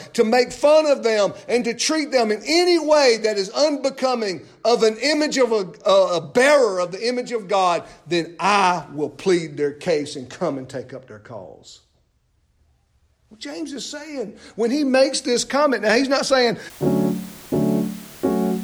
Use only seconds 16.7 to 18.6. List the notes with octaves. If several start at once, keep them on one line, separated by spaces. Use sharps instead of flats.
D3 F#3 A3 C#4
D3 F#3 A3 C#4
F#3 A3 C#4 F#4